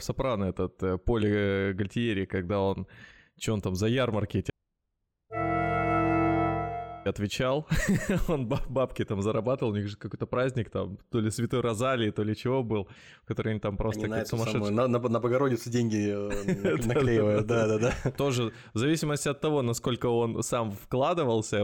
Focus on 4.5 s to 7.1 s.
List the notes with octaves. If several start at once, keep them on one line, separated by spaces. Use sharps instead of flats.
C2 A2 D#3 A4 E5 F5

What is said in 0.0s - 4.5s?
«Сопрано» этот Поле Гальтиери, когда он что он там за ярмарки эти